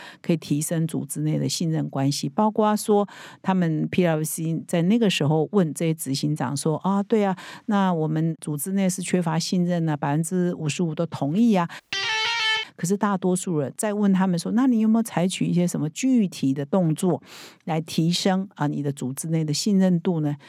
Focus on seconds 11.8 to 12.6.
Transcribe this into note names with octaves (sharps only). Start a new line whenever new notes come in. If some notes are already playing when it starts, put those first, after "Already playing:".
G4
A#4
A4
A#4
A4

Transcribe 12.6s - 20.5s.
可是大多数人在问他们说：那你有没有采取一些什么具体的动作来提升啊你的组织内的信任度呢？